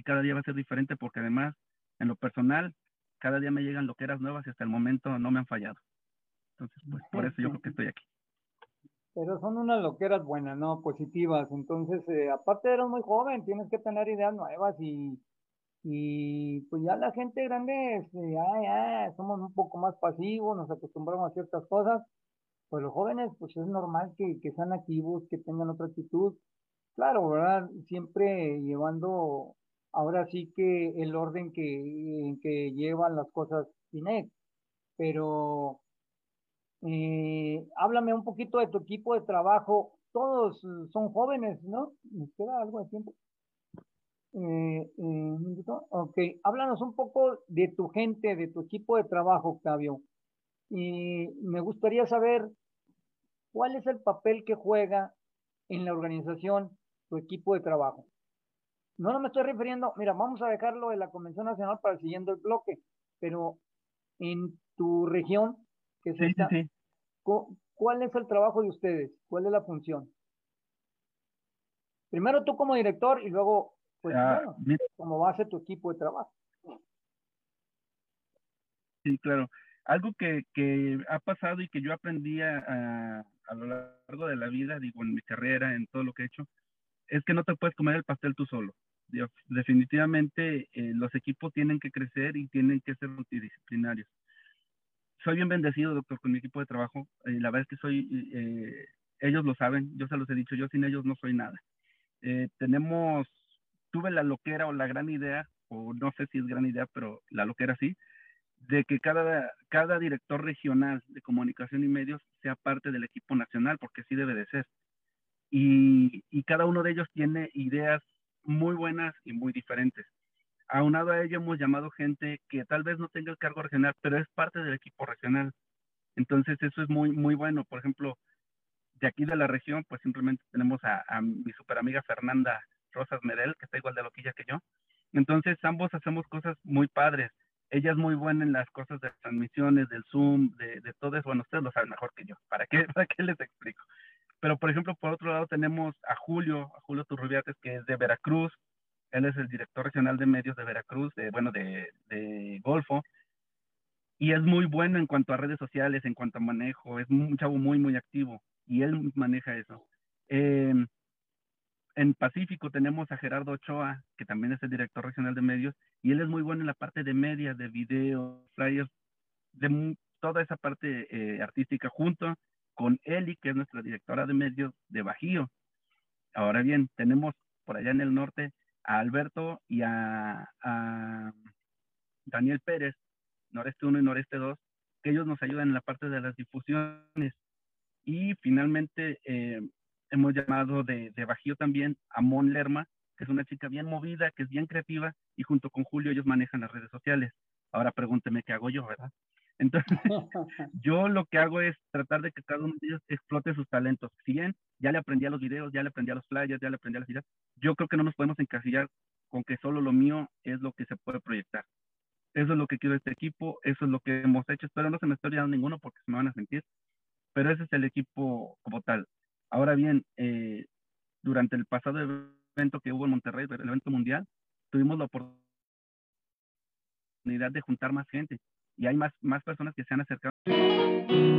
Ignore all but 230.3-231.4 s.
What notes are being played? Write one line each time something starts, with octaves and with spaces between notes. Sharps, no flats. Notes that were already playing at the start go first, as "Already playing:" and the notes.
F#3 A#3 D#4 E4
F#4
G#4
A#4
D#3 F#3 B3 F#4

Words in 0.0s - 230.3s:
cada día va a ser diferente porque además, en lo personal, cada día me llegan loqueras nuevas y hasta el momento no me han fallado. Entonces, pues por eso yo creo que estoy aquí. Pero son unas loqueras buenas, ¿no? Positivas. Entonces, eh, aparte eres muy joven, tienes que tener ideas nuevas y, y pues ya la gente grande, este, ya, ya, somos un poco más pasivos, nos acostumbramos a ciertas cosas. Pues los jóvenes, pues es normal que, que sean activos, que tengan otra actitud. Claro, ¿verdad? Siempre llevando ahora sí que el orden que, que llevan las cosas Kinect. Pero eh, háblame un poquito de tu equipo de trabajo. Todos son jóvenes, ¿no? ¿Me queda algo de tiempo? Eh, eh, ok, háblanos un poco de tu gente, de tu equipo de trabajo, Octavio. Y me gustaría saber cuál es el papel que juega en la organización tu equipo de trabajo. No, no me estoy refiriendo, mira, vamos a dejarlo de la Convención Nacional para el siguiente bloque, pero en tu región, que es esta, ¿cuál es el trabajo de ustedes? ¿Cuál es la función? Primero tú como director y luego, pues, ah, bueno, como base tu equipo de trabajo. Sí, claro. Algo que, que ha pasado y que yo aprendí a, a, lo largo de la vida, digo, en mi carrera, en todo lo que he hecho, es que no te puedes comer el pastel tú solo. Definitivamente eh, los equipos tienen que crecer y tienen que ser multidisciplinarios soy bien bendecido, doctor, con mi equipo de trabajo. Eh, la verdad es que soy, eh, ellos lo saben, yo se los he dicho, yo sin ellos no soy nada. Eh, tenemos, tuve la loquera o la gran idea, o no sé si es gran idea, pero la loquera sí, de que cada, cada director regional de comunicación y medios sea parte del equipo nacional, porque así debe de ser. Y, y cada uno de ellos tiene ideas muy buenas y muy diferentes aunado a ello hemos llamado gente que tal vez no tenga el cargo regional, pero es parte del equipo regional. Entonces eso es muy, muy bueno. Por ejemplo, de aquí de la región, pues simplemente tenemos a, mi super amiga Fernanda Rosas Medel, que está igual de loquilla que yo. Entonces ambos hacemos cosas muy padres. Ella es muy buena en las cosas de transmisiones, del Zoom, de, de todo eso. Bueno, ustedes lo saben mejor que yo. ¿Para qué, ¿Para qué les explico? Pero, por ejemplo, por otro lado tenemos a Julio, a Julio Turrubiates, que es de Veracruz, él es el director regional de medios de Veracruz, de, bueno, de, Golfo. Y es muy bueno en cuanto a redes sociales, en cuanto a manejo. Es un chavo muy, muy activo. Y él maneja eso. Em, en Pacífico tenemos a Gerardo Ochoa, que también es el director regional de medios, y él es muy bueno en la parte de media, de video, flyers, de toda esa parte eh, artística, junto con Eli, que es nuestra directora de medios de Bajío. Ahora bien, tenemos por allá en el norte a Alberto y a, Daniel Pérez, Noreste 1 y Noreste 2, que ellos nos ayudan en la parte de las difusiones. Y finalmente eh, hemos llamado de, de, Bajío también a Mon Lerma, que es una chica bien movida, que es bien creativa, y junto con Julio ellos manejan las redes sociales. Ahora pregúnteme qué hago yo, ¿verdad? Entonces, yo lo que hago es tratar de que cada uno de ellos explote sus talentos. Si bien ya le aprendí a los videos, ya le aprendí a los flyers, ya le aprendí a las ideas, yo creo que no nos podemos encasillar con que solo lo mío es lo que se puede proyectar. Eso es lo que quiero de este equipo, eso es lo que hemos hecho. Espero no se me esté olvidando ninguno porque se me van a sentir, pero ese es el equipo como tal. Ahora bien, eh, durante el pasado evento que hubo en Monterrey, el evento mundial, tuvimos la oportunidad de juntar más gente y hay más, más personas que se han acercado